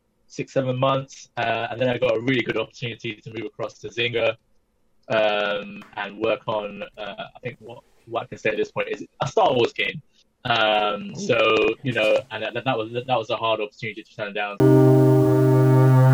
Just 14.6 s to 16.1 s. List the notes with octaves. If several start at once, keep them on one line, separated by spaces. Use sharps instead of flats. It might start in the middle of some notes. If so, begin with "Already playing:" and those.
Already playing: C3 D#4 G4
C3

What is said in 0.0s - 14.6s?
six, seven months, uh, and then I got a really good opportunity to move across to Zynga um, and work on. Uh, I think what what I can say at this point is a Star Wars game. Um, so you know, and that, that was that was a hard opportunity to turn down.